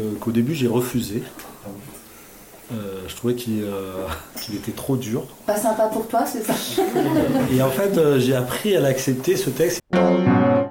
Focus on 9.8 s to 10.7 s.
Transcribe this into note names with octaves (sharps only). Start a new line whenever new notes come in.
F2 F3 F#3 C4
G#2 B2 C#4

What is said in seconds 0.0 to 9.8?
qu'au début j'ai refusé. Euh, je trouvais qu'il, euh, qu'il était trop dur. Pas sympa pour toi, c'est ça Et en fait, euh, j'ai appris à l'accepter ce texte.